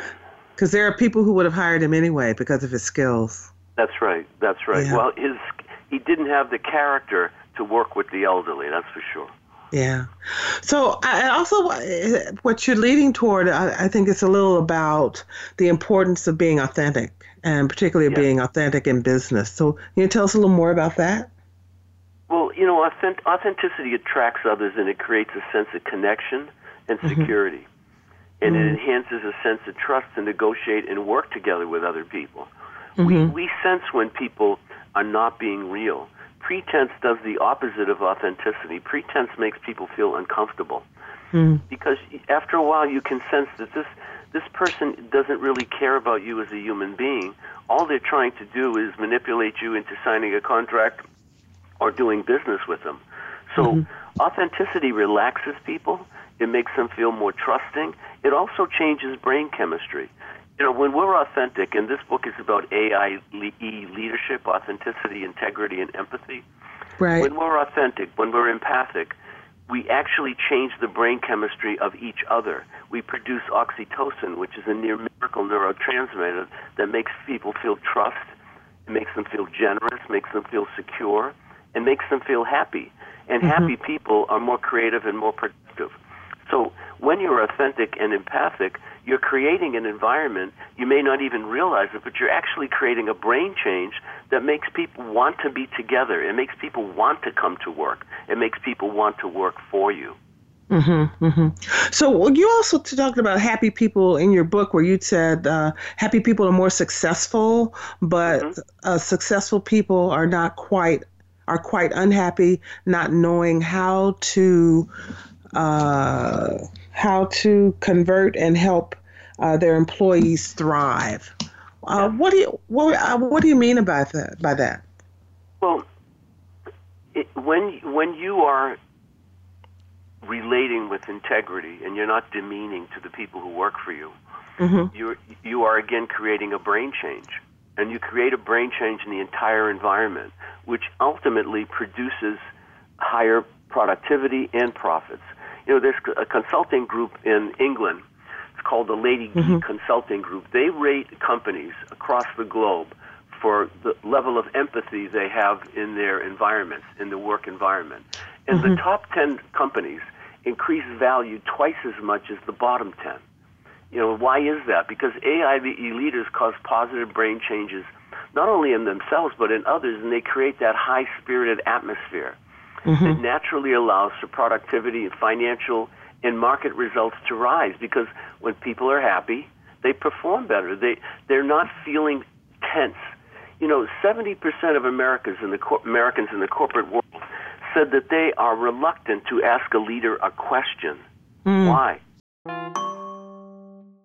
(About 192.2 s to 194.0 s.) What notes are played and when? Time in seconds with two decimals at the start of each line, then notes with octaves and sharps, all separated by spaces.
192.46 E3 F4
192.76 G3 C#6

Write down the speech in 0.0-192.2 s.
because there are people who would have hired him anyway because of his skills. That's right. That's right. Yeah. Well, his he didn't have the character to work with the elderly. That's for sure. Yeah. So I also what you're leading toward, I, I think it's a little about the importance of being authentic, and particularly yeah. being authentic in business. So can you tell us a little more about that? Well, you know, authentic, authenticity attracts others, and it creates a sense of connection and Mm-hmm. And Mhm. it enhances a sense of trust to negotiate and work together with other people. We Mhm. we sense when people are not being real pretense does the opposite of authenticity. Pretense makes people feel uncomfortable Mm. because after a while you can sense that this this person doesn't really care about you as a human being. All they're trying to do is manipulate you into signing a contract or doing business with them. So Mhm. authenticity relaxes people. It makes them feel more trusting. It also changes brain chemistry. You know, when we're authentic, and this book is about AIE leadership, authenticity, integrity, and empathy. Right. When we're authentic, when we're empathic, we actually change the brain chemistry of each other. We produce oxytocin, which is a near miracle neurotransmitter that makes people feel trust, it makes them feel generous, makes them feel secure, and makes them feel happy. And Mhm. happy people are more creative and more productive. So when you're authentic and empathic, you're creating an environment, you may not even realize it, but you're actually creating a brain change that makes people want to be together. It makes people want to come to work. It makes people want to work for you. Mm-hmm, mm-hmm. So you also talked about happy people in your book, where you said uh, happy people are more successful, but mm-hmm. uh, successful people are not quite are quite unhappy, not knowing how to uh, how to convert and help uh, their employees thrive. Uh, what do you what, uh, what do you mean about that? By that? Well, it, when when you are relating with integrity and you're not demeaning to the people who work for you, mm-hmm. you you are again creating a brain change, and you create a brain change in the entire environment, which ultimately produces higher productivity and profits. You know, there's a consulting group in England. It's called the Lady mm-hmm. Consulting Group. They rate companies across the globe for the level of empathy they have in their environments, in the work environment. And mm-hmm. the top 10 companies increase value twice as much as the bottom 10. You know, why is that? Because AIBE leaders cause positive brain changes not only in themselves but in others, and they create that high spirited atmosphere mm-hmm. that naturally allows for productivity and financial and market results to rise because when people are happy, they perform better. They, they're not feeling tense. You know, 70% of Americans in the, cor- Americans in the corporate world said that they are reluctant to ask a leader a question. Mm. Why?